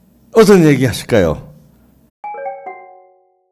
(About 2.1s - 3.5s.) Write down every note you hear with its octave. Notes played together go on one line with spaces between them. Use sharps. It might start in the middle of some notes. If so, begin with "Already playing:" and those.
G#5
A#4 C#5
G5
F#4 F#5